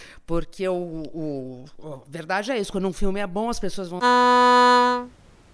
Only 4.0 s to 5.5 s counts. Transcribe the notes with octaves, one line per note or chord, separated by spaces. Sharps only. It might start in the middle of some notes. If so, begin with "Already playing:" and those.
B3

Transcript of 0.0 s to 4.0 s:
Porque o, o, a verdade é isso: quando um filme é bom, as pessoas vão